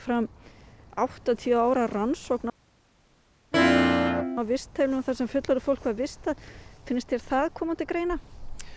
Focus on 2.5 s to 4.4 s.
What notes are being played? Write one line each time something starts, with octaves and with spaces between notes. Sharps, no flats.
F2 A#2 C4 D4 E4 F4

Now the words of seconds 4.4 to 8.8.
á vistheimlum þar sem fullari fólk var vista. Finnst þér það komandi greina?